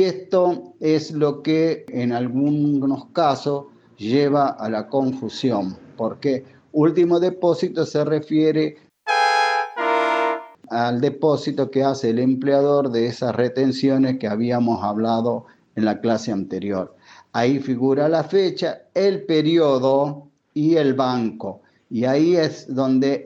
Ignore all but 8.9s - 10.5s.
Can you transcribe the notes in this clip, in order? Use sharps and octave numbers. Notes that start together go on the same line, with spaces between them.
G#4 A4 B4 F5 G5 G#5
A#3 D4 E4 F4 A#4